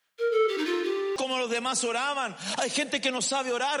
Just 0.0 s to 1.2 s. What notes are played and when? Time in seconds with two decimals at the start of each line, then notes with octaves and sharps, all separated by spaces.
0.18 A#4
0.31 A4
0.48 G4
0.58 D#4
0.65 F4
0.83 G4